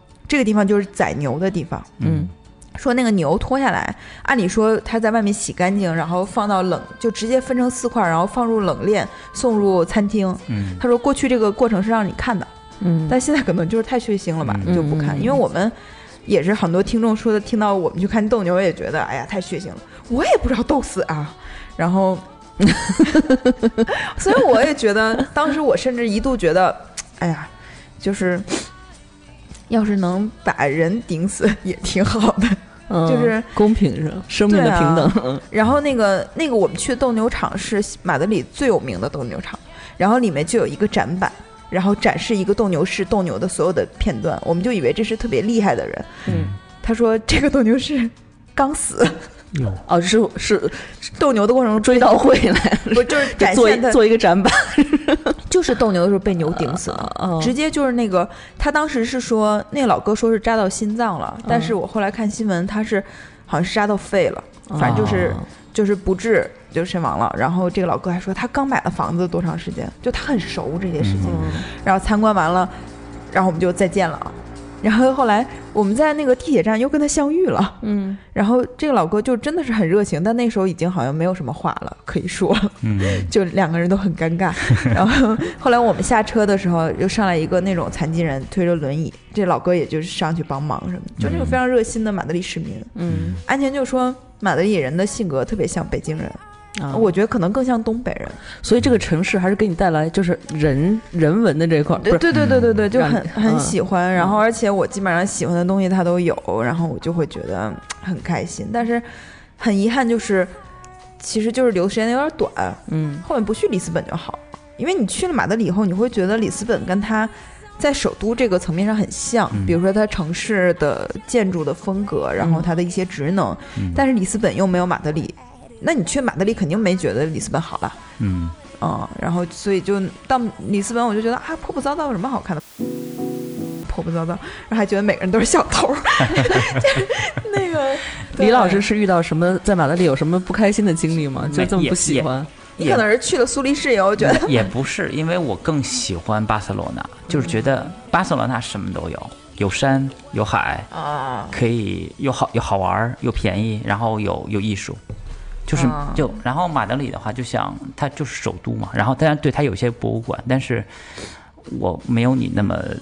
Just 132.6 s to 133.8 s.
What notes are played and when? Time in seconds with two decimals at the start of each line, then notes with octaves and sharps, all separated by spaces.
132.78 C#3 E3 B3 F#4
133.18 C#3 E3 B3 F#4
133.57 C#3 E3 B3